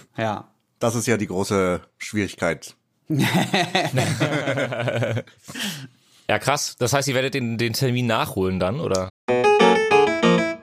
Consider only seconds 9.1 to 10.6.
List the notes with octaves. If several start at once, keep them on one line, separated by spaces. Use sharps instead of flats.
B2
G#4
F#3 A#3 C#4 A4
A4
D3 G#4
E4
F3 A#3 D#4
E4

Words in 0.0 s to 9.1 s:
Ja. Das ist ja die große Schwierigkeit. Ja, krass. Das heißt, ihr werdet den, den Termin nachholen dann, oder?